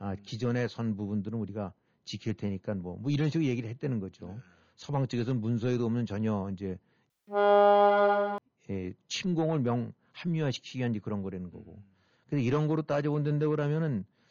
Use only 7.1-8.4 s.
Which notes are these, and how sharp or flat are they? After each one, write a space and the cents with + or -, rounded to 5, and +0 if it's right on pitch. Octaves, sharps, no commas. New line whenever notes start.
G#3 -35